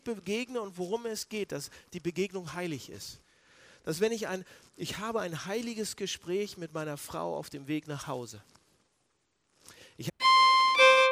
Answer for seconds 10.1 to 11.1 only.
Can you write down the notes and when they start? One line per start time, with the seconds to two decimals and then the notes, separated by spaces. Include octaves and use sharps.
10.21 C6
10.76 C5 D6